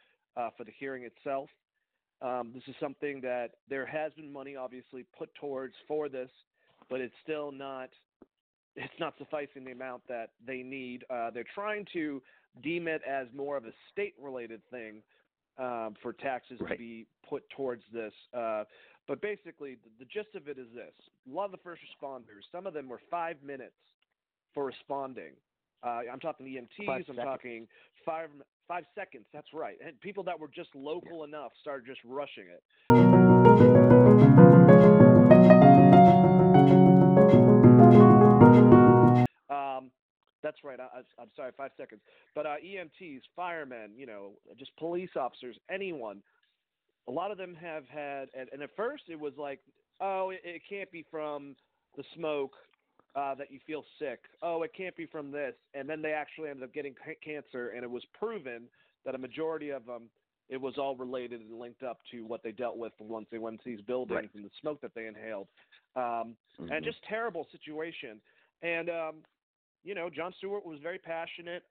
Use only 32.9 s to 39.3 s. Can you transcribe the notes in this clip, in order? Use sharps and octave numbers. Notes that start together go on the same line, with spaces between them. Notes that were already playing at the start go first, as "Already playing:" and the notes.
Already playing: B2 A#4
F#3
F#3
B2
G#3 A#4
B2 B4
B2 C#5
B2 B4
G#3
C#3
F3 B4
F3
G#3 C#5
G#3
B2 C#5
B2
F#3 D#5
F#3 D#5
C#3 F5
F#3
F#3 F5
F#3
F#3
F#3
C#3 F#5
F#3
F#3
F#3
G#3 C#5
B2
G#3
B2
G#3 F4
G#3
F#4
B2
G#4
G#3
B2 A#4
G#3
B2 F#4
B2
B2